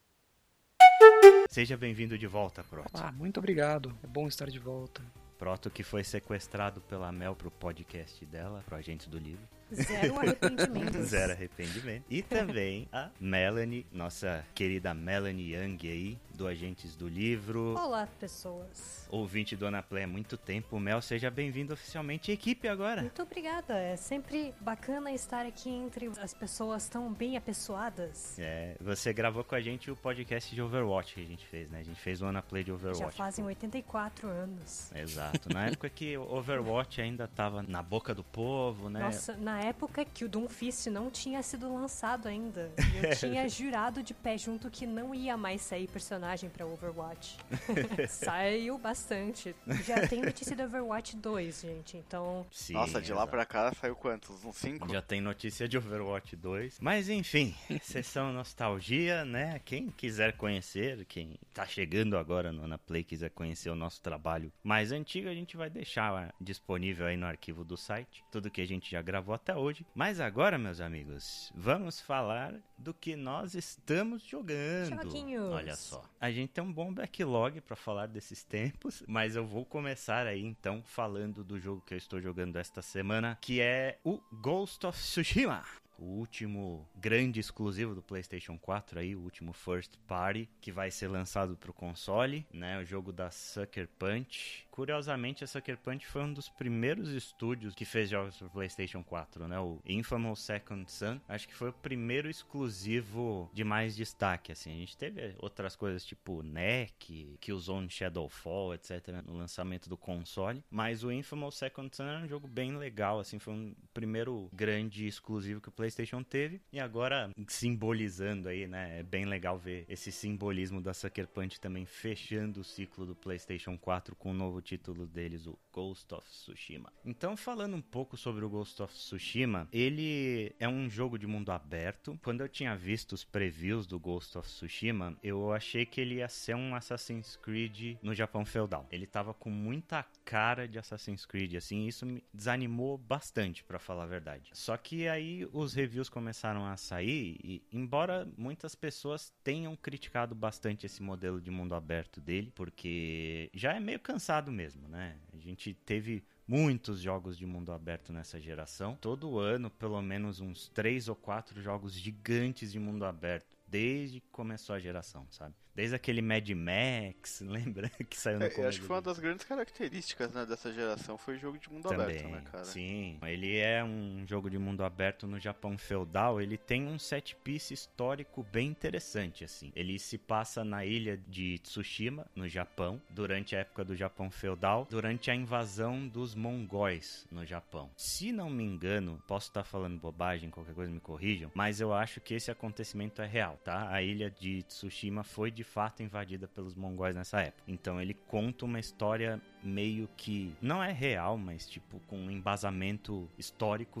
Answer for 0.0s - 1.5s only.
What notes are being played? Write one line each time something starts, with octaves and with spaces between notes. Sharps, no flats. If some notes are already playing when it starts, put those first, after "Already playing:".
F#5
A4
G4